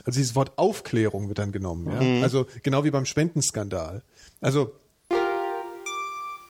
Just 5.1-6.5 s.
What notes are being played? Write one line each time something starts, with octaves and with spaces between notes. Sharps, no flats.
F4 G4 A#4
D6